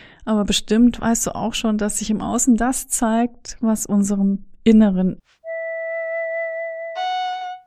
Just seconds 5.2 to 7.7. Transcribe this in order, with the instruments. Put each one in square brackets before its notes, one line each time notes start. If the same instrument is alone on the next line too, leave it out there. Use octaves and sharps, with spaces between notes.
[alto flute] E5
[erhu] F#5